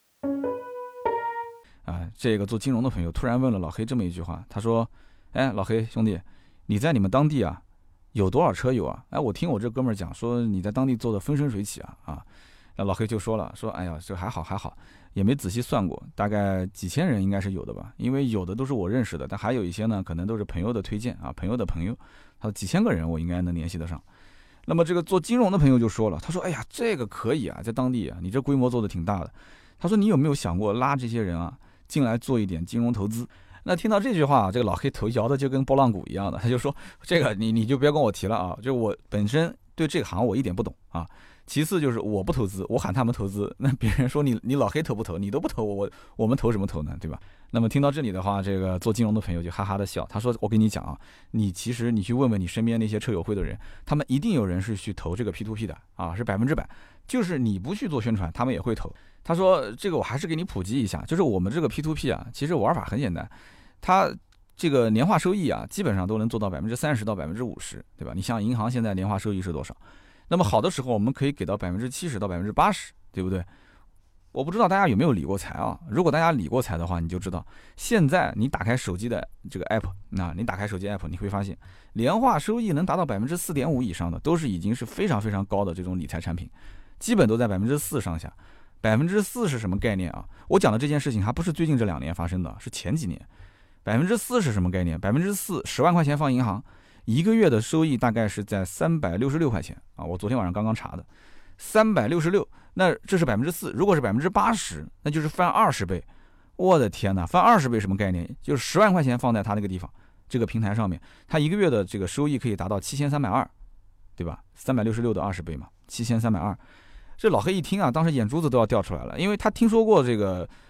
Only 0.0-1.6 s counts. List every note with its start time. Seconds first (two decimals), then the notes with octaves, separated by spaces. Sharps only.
0.23 C#4
0.44 B4
1.05 A#4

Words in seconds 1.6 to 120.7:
啊，这个做金融的朋友突然问了老黑这么一句话，他说：“哎，老黑兄弟，你在你们当地啊，有多少车友啊？哎，我听我这哥们儿讲说你在当地做的风生水起啊，啊。”老黑就说了，说哎呀，这还好还好，也没仔细算过，大概几千人应该是有的吧，因为有的都是我认识的，但还有一些呢，可能都是朋友的推荐啊，朋友的朋友，他说几千个人我应该能联系得上。那么这个做金融的朋友就说了，他说哎呀，这个可以啊，在当地啊，你这规模做的挺大的。他说你有没有想过拉这些人啊进来做一点金融投资？那听到这句话，这个老黑头摇的就跟拨浪鼓一样的，他就说这个你你就别跟我提了啊，就我本身对这行我一点不懂啊。其次就是我不投资，我喊他们投资， 那别人说你你老黑投不投？你都不投，我我们投什么投呢？对吧？那么听到这里的话，这个做金融的朋友就哈哈的笑，他说：“我跟你讲啊，你其实你去问问你身边那些车友会的人，他们一定有人是去投这个 P to P 的啊，是百分之百。就是你不去做宣传，他们也会投。” 他说：“这个我还是给你普及一下，就是我们这个 P to P 啊，其实玩法很简单，它这个年化收益啊，基本上都能做到百分之三十到百分之五十，对吧？你像银行现在年化收益是多少？”那么好的时候，我们可以给到百分之七十到百分之八十，对不对？我不知道大家有没有理过财啊？如果大家理过财的话，你就知道，现在你打开手机的这个 app，那你打开手机 app，你会发现，年化收益能达到百分之四点五以上的，都是已经是非常非常高的这种理财产品，基本都在百分之四上下。百分之四是什么概念啊？我讲的这件事情还不是最近这两年发生的，是前几年。百分之四是什么概念？百分之四十万块钱放银行。一个月的收益大概是在三百六十六块钱啊！我昨天晚上刚刚查的，三百六十六，那这是百分之四。如果是百分之八十，那就是翻二十倍。我的天哪，翻二十倍什么概念？就是十万块钱放在他那个地方，这个平台上面，他一个月的这个收益可以达到七千三百二，对吧？三百六十六的二十倍嘛，七千三百二。这老黑一听啊，当时眼珠子都要掉出来了，因为他听说过这个